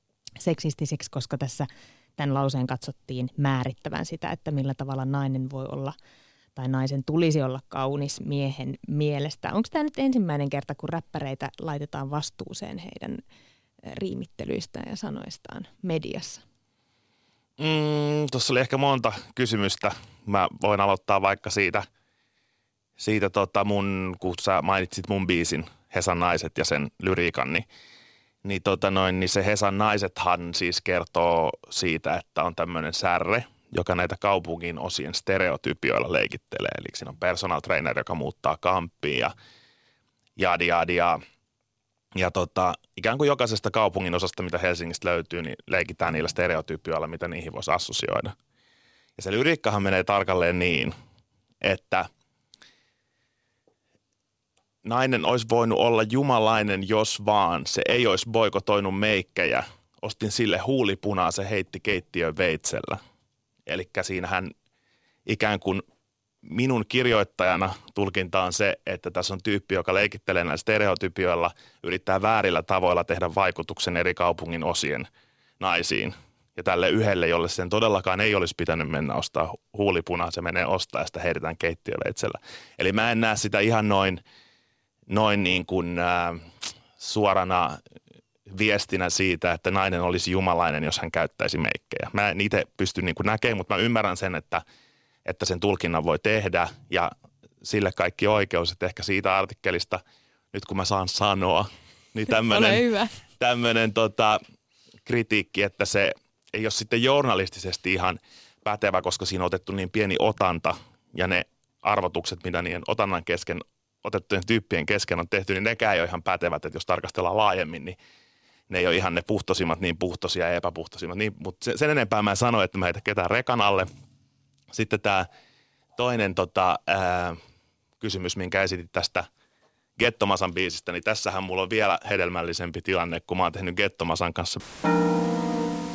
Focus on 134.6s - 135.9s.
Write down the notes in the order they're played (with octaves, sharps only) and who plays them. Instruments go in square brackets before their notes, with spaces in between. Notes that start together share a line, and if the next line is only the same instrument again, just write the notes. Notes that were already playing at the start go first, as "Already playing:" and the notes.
[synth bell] F3 G#3 D4 [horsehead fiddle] A#3 B3 [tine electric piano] D#4 A#4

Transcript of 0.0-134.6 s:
seksistiseksi, koska tässä tämän lauseen katsottiin määrittävän sitä, että millä tavalla nainen voi olla tai naisen tulisi olla kaunis miehen mielestä. Onko tämä nyt ensimmäinen kerta, kun räppäreitä laitetaan vastuuseen heidän riimittelyistään ja sanoistaan mediassa? Mm, Tuossa oli ehkä monta kysymystä. Mä voin aloittaa vaikka siitä, siitä tota mun, kun sä mainitsit mun biisin Hesan naiset ja sen lyriikan, niin, niin, tota noin, niin se Hesan naisethan siis kertoo siitä, että on tämmöinen särre, joka näitä kaupungin osien stereotypioilla leikittelee. Eli siinä on personal trainer, joka muuttaa kamppiin ja jadi jadi ja ja tota, ikään kuin jokaisesta kaupungin osasta, mitä Helsingistä löytyy, niin leikitään niillä stereotypioilla, mitä niihin voisi assosioida. Ja se lyriikkahan menee tarkalleen niin, että nainen olisi voinut olla jumalainen, jos vaan se ei olisi boikotoinut meikkejä. Ostin sille huulipunaa, se heitti keittiön veitsellä. Eli siinähän ikään kuin minun kirjoittajana tulkinta on se, että tässä on tyyppi, joka leikittelee näillä stereotypioilla, yrittää väärillä tavoilla tehdä vaikutuksen eri kaupungin osien naisiin. Ja tälle yhdelle, jolle sen todellakaan ei olisi pitänyt mennä ostaa huulipunaa, se menee ostaa ja sitä heitetään keittiöveitsellä. Eli mä en näe sitä ihan noin, noin niin kuin äh, suorana viestinä siitä, että nainen olisi jumalainen, jos hän käyttäisi meikkejä. Mä en itse pysty niin näkemään, mutta mä ymmärrän sen, että– että sen tulkinnan voi tehdä ja sille kaikki oikeus, että ehkä siitä artikkelista, nyt kun mä saan sanoa, niin tämmöinen, tota, kritiikki, että se ei ole sitten journalistisesti ihan pätevä, koska siinä on otettu niin pieni otanta ja ne arvotukset, mitä niiden otannan kesken, otettujen tyyppien kesken on tehty, niin nekään ei ole ihan pätevät, että jos tarkastellaan laajemmin, niin ne ei ole ihan ne puhtosimmat niin puhtosia ja epäpuhtosimmat. Niin, mutta sen enempää mä en sano, että mä heitä ketään rekan alle, sitten tämä toinen tota, ää, kysymys, minkä esitit tästä Gettomasan biisistä, niin tässähän mulla on vielä hedelmällisempi tilanne, kun mä oon tehnyt Gettomasan kanssa